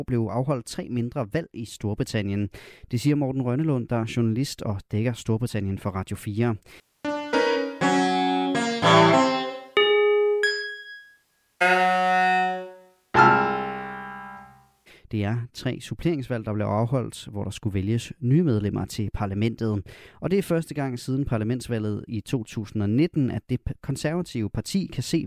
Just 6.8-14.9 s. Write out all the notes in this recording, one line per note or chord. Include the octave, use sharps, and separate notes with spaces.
D4
C#4 D#4 A#4 B4
F#3 C#4
A#3
A2 E3 G3
C4
G#4
G#6
F#3
C2 G#3 G#5 A5 E6 F6